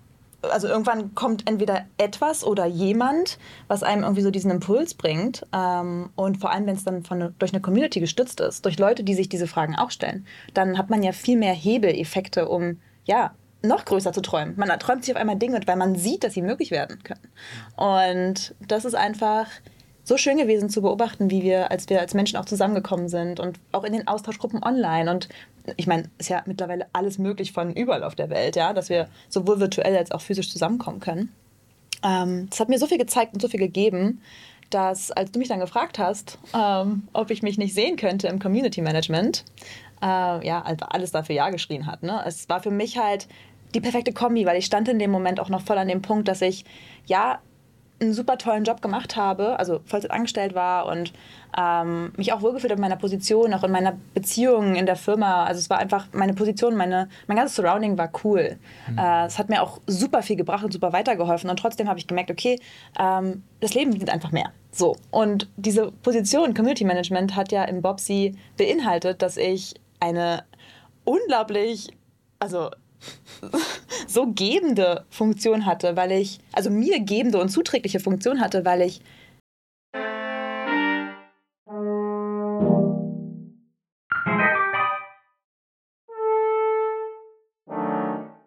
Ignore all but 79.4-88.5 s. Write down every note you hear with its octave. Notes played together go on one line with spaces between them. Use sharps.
A3 C4
G3 D4 A#4
G#3
E3 G3 A#3
F6
F3 G#3 E4 C5
A4 B4 D#5 G5
G4 D6
D5 G5 B5 D6 D#6
A4
D#3 F#3 A3 C#4 D4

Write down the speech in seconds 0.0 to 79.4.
also irgendwann kommt entweder etwas oder jemand, was einem irgendwie so diesen Impuls bringt. Ähm, und vor allem, wenn es dann von, durch eine Community gestützt ist, durch Leute, die sich diese Fragen auch stellen, dann hat man ja viel mehr Hebeleffekte, um ja noch größer zu träumen. Man träumt sich auf einmal Dinge, weil man sieht, dass sie möglich werden können. Und das ist einfach so schön gewesen zu beobachten, wie wir, als wir als Menschen auch zusammengekommen sind und auch in den Austauschgruppen online. Und ich meine, ist ja mittlerweile alles möglich von überall auf der Welt, ja, dass wir sowohl virtuell als auch physisch zusammenkommen können. Ähm, das hat mir so viel gezeigt und so viel gegeben, dass als du mich dann gefragt hast, ähm, ob ich mich nicht sehen könnte im Community Management, äh, ja, alles dafür Ja geschrien hat. Ne? Es war für mich halt die perfekte Kombi, weil ich stand in dem Moment auch noch voll an dem Punkt, dass ich ja einen super tollen Job gemacht habe, also Vollzeit angestellt war und ähm, mich auch wohlgefühlt habe in meiner Position, auch in meiner Beziehung in der Firma. Also es war einfach meine Position, meine, mein ganzes Surrounding war cool. Mhm. Äh, es hat mir auch super viel gebracht und super weitergeholfen. Und trotzdem habe ich gemerkt, okay, ähm, das Leben dient einfach mehr. So. Und diese Position Community Management hat ja im Bobsy beinhaltet, dass ich eine unglaublich, also so gebende Funktion hatte, weil ich, also mir gebende und zuträgliche Funktion hatte, weil ich